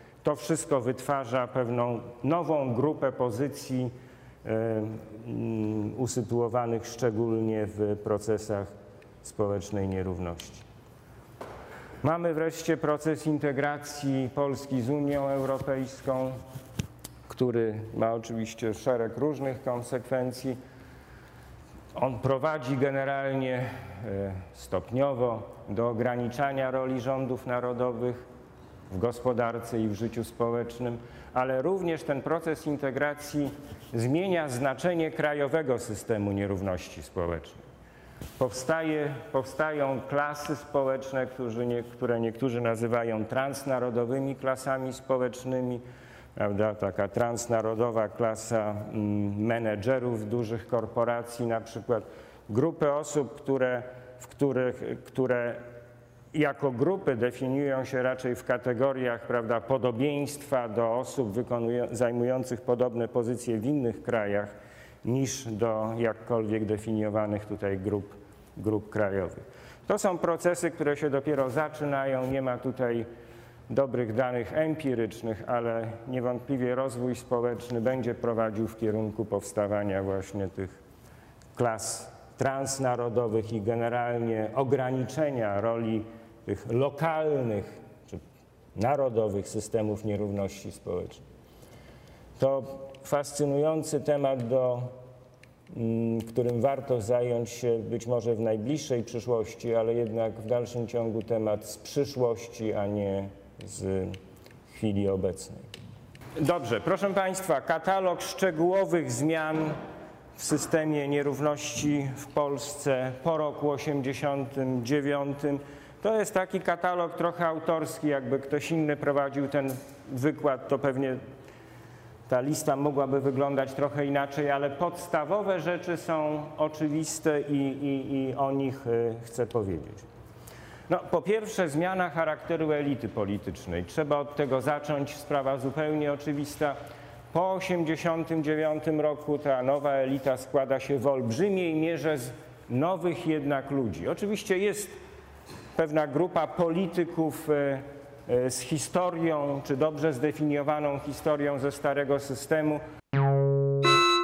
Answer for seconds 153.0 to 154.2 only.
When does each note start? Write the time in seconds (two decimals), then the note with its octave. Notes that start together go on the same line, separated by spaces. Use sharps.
153.13 C#3
153.85 F4 E6